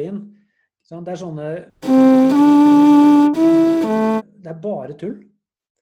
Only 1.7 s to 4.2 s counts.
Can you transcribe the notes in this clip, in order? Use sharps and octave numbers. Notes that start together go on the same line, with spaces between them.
C4
D4
E4
A3